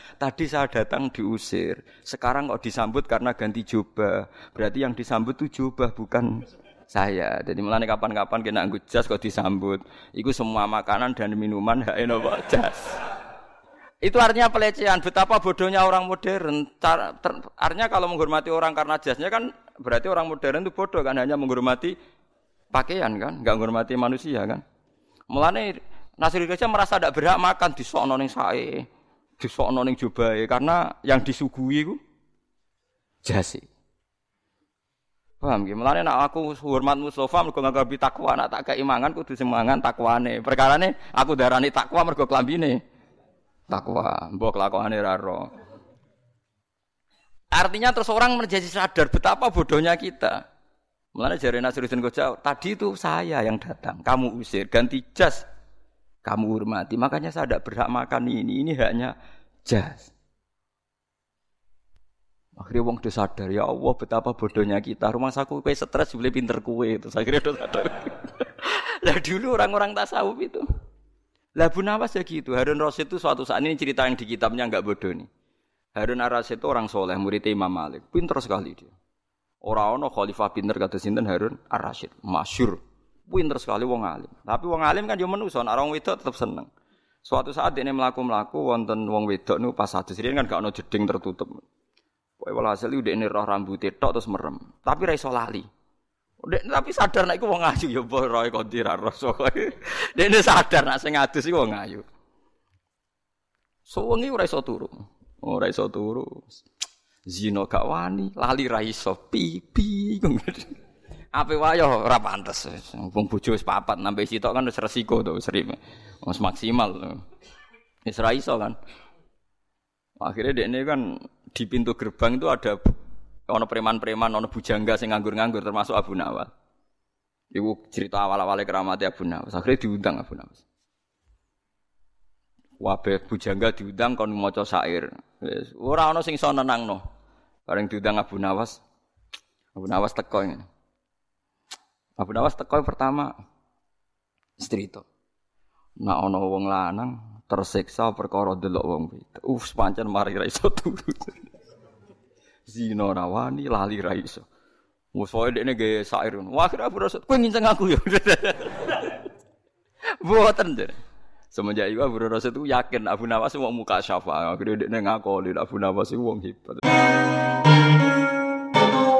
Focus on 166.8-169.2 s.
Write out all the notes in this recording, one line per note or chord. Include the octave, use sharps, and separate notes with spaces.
C3 B3 D#4
D3 A#4
C#4
B2 G#3 D5
C4